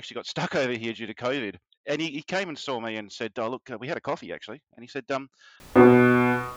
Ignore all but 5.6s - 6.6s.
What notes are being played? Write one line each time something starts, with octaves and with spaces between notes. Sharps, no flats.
B2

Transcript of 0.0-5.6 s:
Actually, got stuck over here due to COVID, and he, he came and saw me and said, "Oh, look, uh, we had a coffee actually," and he said, um,